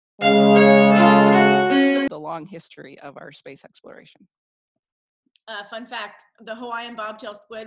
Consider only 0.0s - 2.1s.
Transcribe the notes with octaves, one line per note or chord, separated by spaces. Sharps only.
C#3 G#3 F5
C#5
F4 A4
F#4
C#4